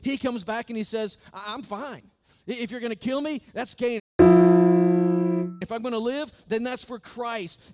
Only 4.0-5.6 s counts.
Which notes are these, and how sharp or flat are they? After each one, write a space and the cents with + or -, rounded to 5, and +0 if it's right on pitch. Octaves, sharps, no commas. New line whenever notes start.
F3 +30 E4 +0